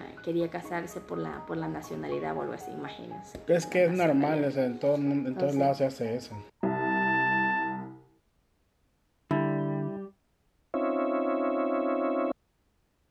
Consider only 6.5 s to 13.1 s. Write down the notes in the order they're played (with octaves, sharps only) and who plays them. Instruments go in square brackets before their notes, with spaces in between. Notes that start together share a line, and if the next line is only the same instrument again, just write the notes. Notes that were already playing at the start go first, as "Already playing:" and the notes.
[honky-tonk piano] C2 [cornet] A5
[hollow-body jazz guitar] D3 [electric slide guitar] G3 [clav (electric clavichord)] E4
[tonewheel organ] C4 C#4 D#4 F4 C#5 E5